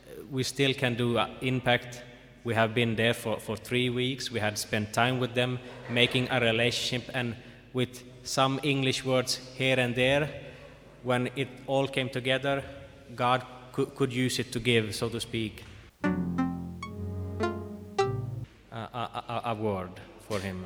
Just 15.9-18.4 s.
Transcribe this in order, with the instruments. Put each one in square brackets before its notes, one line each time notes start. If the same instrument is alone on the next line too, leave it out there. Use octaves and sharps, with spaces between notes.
[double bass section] F1 F2 [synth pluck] F#3 D4
[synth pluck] C4
[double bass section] F#2 G#3 [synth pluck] C#6
[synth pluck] A3 F4
[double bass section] A1 C3 [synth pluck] G4 E6